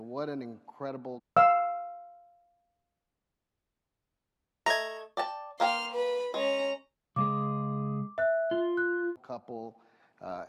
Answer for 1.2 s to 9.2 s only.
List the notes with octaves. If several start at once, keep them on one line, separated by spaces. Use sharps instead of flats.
F5 E6
A3 D#5 A#5 G#6
D5 G5 A5
A#3 F5 G5 C6 F6
B4 B5
G#3 C#4 A#5
C#3 G#3 G#4 D6
E5 F#6
F4
F#6